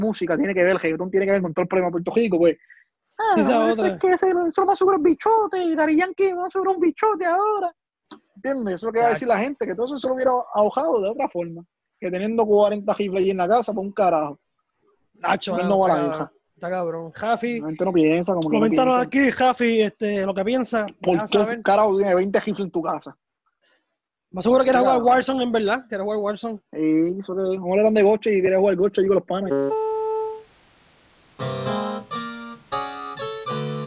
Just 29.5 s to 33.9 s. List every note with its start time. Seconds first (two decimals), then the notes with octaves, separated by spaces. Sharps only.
29.51 C#3
29.71 A4
31.39 G2 C3 G3 A#3
31.66 G#3 A#3 C4 E4
32.11 A#3 A#4 D5
32.72 C#4 F#4 G#4 C#5 D5
33.17 A4 C#5 A5
33.46 D2 D3 B4 D6